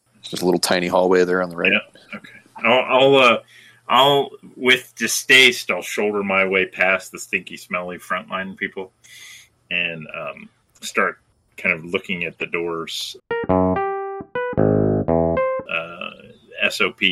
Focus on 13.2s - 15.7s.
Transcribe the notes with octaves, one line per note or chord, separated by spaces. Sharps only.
A#4
F#2
G4
B4
G#1
E2
C5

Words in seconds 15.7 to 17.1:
uh, SOP